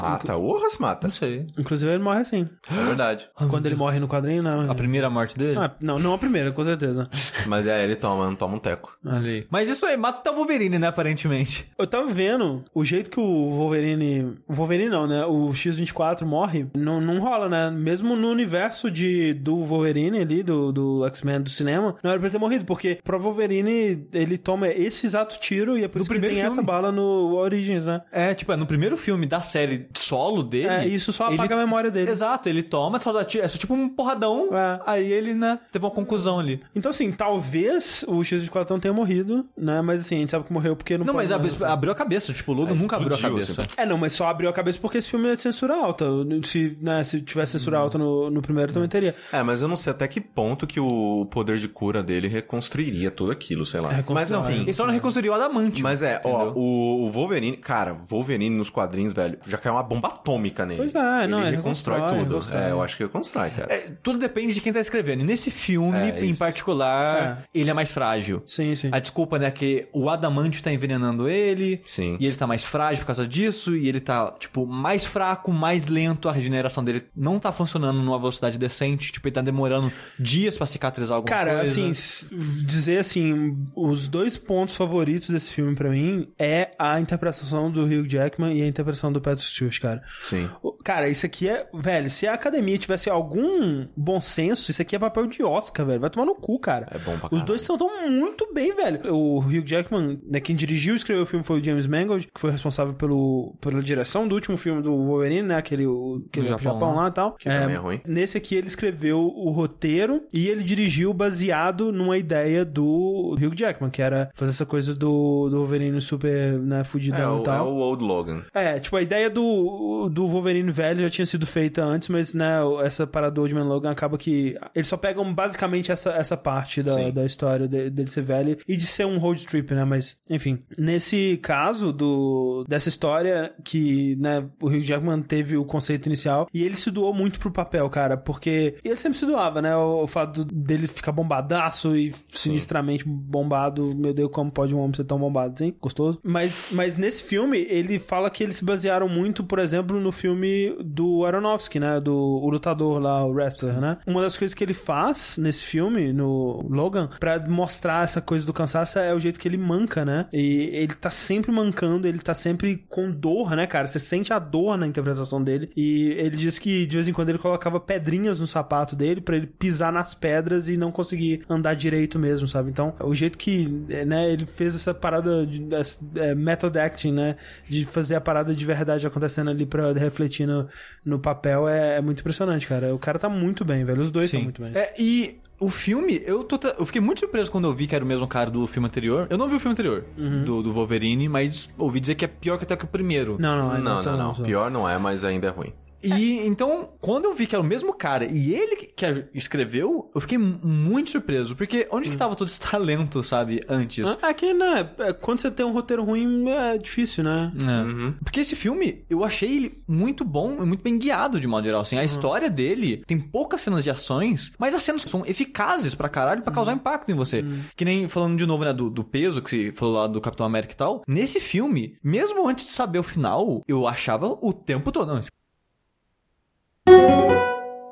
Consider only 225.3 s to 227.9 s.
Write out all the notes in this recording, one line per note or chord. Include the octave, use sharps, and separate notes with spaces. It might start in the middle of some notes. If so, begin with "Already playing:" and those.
F#4
C4
C#4
G4
B4